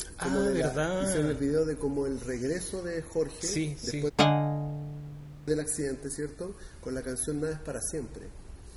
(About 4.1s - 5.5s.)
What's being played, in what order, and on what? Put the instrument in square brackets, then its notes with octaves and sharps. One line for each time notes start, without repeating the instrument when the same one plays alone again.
[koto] D3 D#5 F5 F#5 G#5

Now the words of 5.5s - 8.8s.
del accidente, ¿cierto? Con la canción Nada es para siempre.